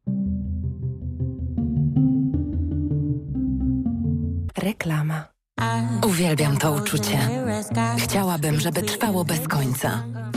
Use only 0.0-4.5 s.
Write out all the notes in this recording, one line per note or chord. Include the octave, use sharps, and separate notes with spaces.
C3 G3
E2
E2
C3
C3
E2
C3
E2
D2 A#3
D3
D3 C4
D3
E2 D4
E2 D4
D3 D4
D3 D4
C3
C2
C4
C2
C4
C3
F2 A#3
D3
F2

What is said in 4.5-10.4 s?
Reklama. Uwielbiam to uczucie. Chciałabym, żeby trwało bez końca.